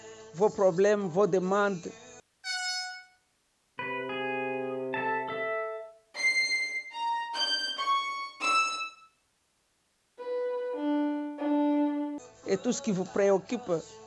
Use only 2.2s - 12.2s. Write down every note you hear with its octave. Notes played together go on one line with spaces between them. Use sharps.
F#5
C3 B4
G#4
A4 E5 A5
A4 E5
C7
A#5
G6
C#6
E6
B4
D4
D4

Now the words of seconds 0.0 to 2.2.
vos problèmes, vos demandes